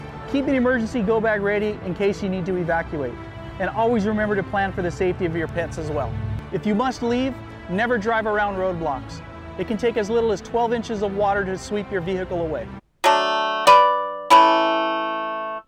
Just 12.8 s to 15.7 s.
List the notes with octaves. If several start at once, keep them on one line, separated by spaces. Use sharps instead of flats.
F#3 A3 D4
B4 D5
E3 A3 C#4 E4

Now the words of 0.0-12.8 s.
Keep an emergency go bag ready in case you need to evacuate. And always remember to plan for the safety of your pets as well. If you must leave, never drive around roadblocks. It can take as little as 12 inches of water to sweep your vehicle away.